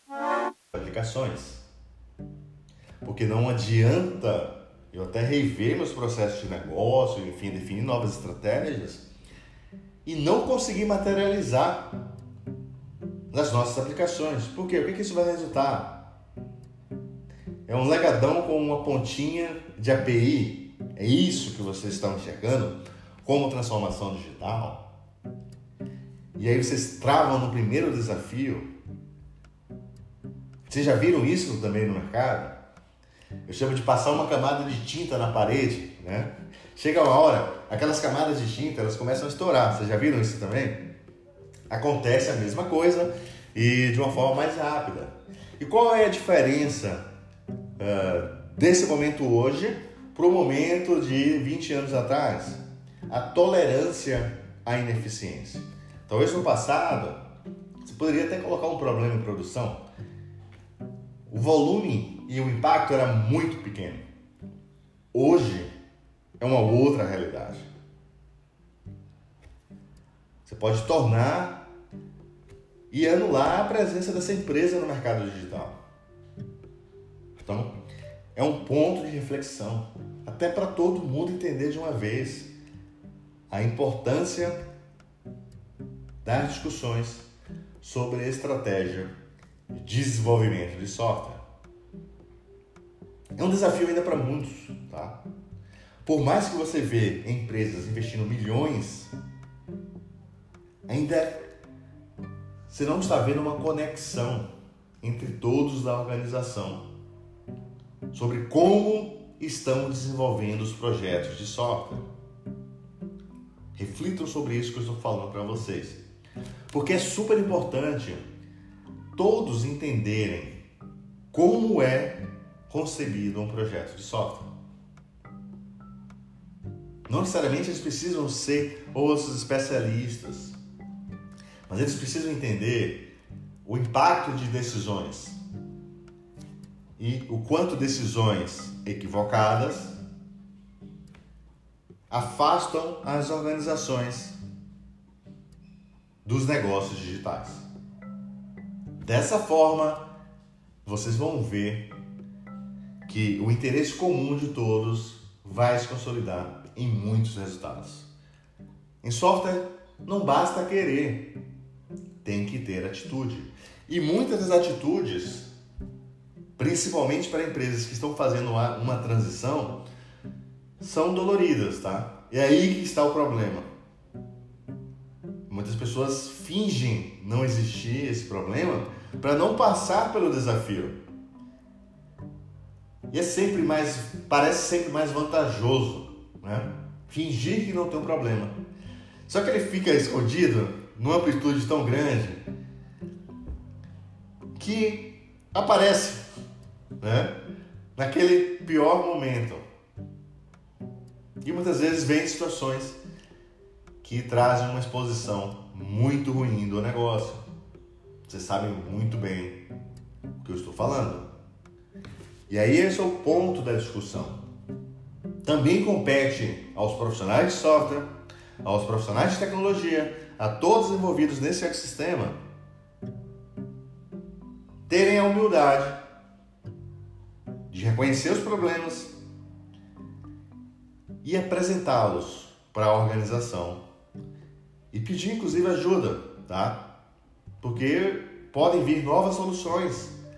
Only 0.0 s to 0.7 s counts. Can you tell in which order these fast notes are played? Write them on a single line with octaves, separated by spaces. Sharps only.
C#4 A#3 D4 F4 F#4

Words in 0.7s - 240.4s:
aplicações. Porque não adianta eu até rever meus processos de negócio, enfim, definir novas estratégias e não conseguir materializar nas nossas aplicações. Por quê? O que, isso vai resultar? É um legadão com uma pontinha de API. É isso que vocês estão enxergando como transformação digital? E aí vocês travam no primeiro desafio. Vocês já viram isso também no mercado? Eu chamo de passar uma camada de tinta na parede, né? Chega uma hora, aquelas camadas de tinta elas começam a estourar. Vocês já viram isso também? acontece a mesma coisa e de uma forma mais rápida. E qual é a diferença uh, desse momento hoje para o momento de 20 anos atrás? A tolerância à ineficiência. Talvez no passado você poderia até colocar um problema em produção. O volume e o impacto era muito pequeno. Hoje é uma outra realidade. Você pode tornar e anular a presença dessa empresa no mercado digital. Então, é um ponto de reflexão, até para todo mundo entender de uma vez a importância das discussões sobre estratégia de desenvolvimento de software. É um desafio ainda para muitos, tá? Por mais que você vê empresas investindo milhões, ainda você não está vendo uma conexão entre todos da organização sobre como estão desenvolvendo os projetos de software. Reflitam sobre isso que eu estou falando para vocês. Porque é super importante todos entenderem como é concebido um projeto de software. Não necessariamente eles precisam ser os especialistas, mas eles precisam entender o impacto de decisões e o quanto decisões equivocadas afastam as organizações dos negócios digitais. Dessa forma, vocês vão ver que o interesse comum de todos vai se consolidar em muitos resultados. Em software, não basta querer, tem que ter atitude. E muitas das atitudes, principalmente para empresas que estão fazendo uma, transição, são doloridas, tá? E é aí que está o problema. Muitas pessoas fingem não existir esse problema para não passar pelo desafio. E é sempre mais, parece sempre mais vantajoso, né? Fingir que não tem um problema. Só que ele fica escondido numa amplitude tão grande que aparece, né? Naquele pior momento. E muitas vezes vem situações que trazem uma exposição muito ruim do negócio. Vocês sabem muito bem o que eu estou falando. E aí esse é o ponto da discussão. Também compete aos profissionais de software, aos profissionais de tecnologia, a todos envolvidos nesse ecossistema, terem a humildade de reconhecer os problemas e apresentá-los para a organização e pedir inclusive ajuda, tá? Porque podem vir novas soluções,